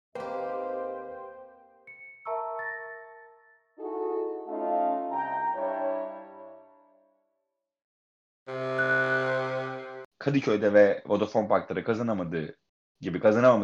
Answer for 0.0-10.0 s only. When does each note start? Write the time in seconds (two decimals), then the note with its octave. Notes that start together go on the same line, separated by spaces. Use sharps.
0.15 D#2 A#3 C4 G4 B4 C5 D#5 G5
1.87 C#7
2.26 A#4 E5 A5 A#5 C#6 E6
2.59 A6 A#6
3.79 D#4 E4 F#4 G#4 A4
4.48 A3 C#4 D#4 F4 F5
5.11 C2 G5 A#5
5.55 G2 D4 E4 C#5
8.48 C3
8.79 F#6